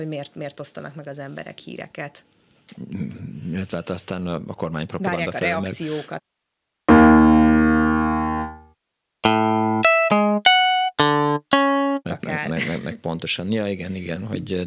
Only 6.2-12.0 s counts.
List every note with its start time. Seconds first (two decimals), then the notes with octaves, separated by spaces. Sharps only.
6.89 D#2 A#3
9.25 A2
9.85 E5
10.11 G#3
10.46 F#5
11.00 D3
11.53 C#4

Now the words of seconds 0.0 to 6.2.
hogy miért, miért osztanak meg az emberek híreket illetve hát aztán a kormány propaganda fel, a reakciókat